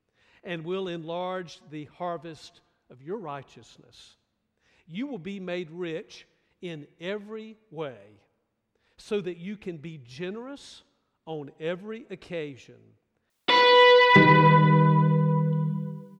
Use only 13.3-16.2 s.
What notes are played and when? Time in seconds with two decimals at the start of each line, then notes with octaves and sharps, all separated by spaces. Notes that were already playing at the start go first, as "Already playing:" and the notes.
13.49 B4
14.16 D#3 G3